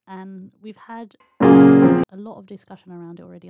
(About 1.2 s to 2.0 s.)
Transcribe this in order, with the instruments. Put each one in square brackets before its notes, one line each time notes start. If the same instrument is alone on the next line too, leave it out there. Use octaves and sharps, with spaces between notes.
[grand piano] A#2 F#3 A#3 F4 G#4 [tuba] C#3
[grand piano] F3 C4